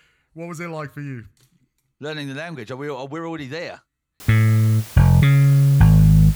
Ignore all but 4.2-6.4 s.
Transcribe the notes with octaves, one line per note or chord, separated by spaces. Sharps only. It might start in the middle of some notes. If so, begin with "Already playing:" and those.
A2
F1
C#3
G#1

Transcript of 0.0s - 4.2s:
what was it like for you learning the language. Are we? Are we're already there?